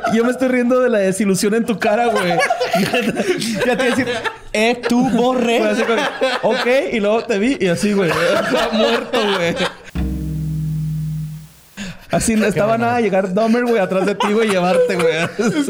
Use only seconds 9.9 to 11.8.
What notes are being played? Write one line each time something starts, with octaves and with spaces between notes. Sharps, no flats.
C2 D#3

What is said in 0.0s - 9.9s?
Yo me estoy riendo de la desilusión en tu cara, güey. ya te iba a decir, eh, tú borré. ok, y luego te vi y así, güey. Está muerto, güey.